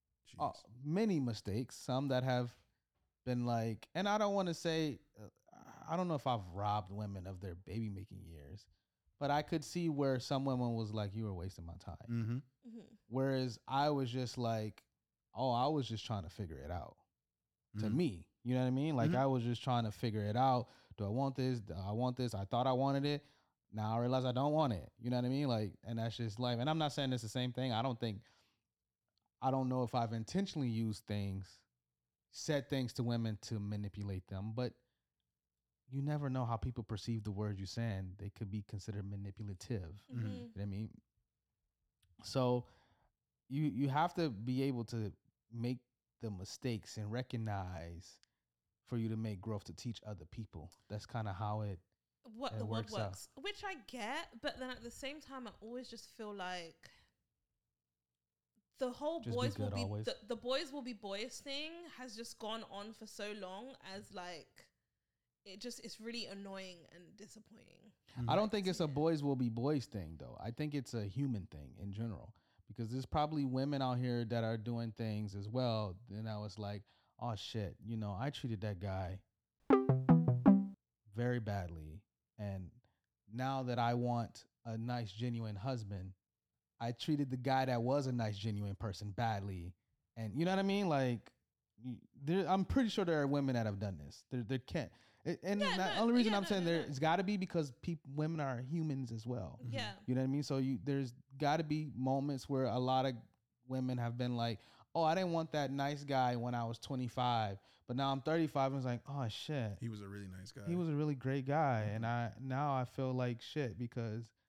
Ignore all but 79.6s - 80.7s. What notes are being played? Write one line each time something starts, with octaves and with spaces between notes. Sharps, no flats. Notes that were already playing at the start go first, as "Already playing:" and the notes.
C4 G4
C3
E3 B3
B2
G3 C4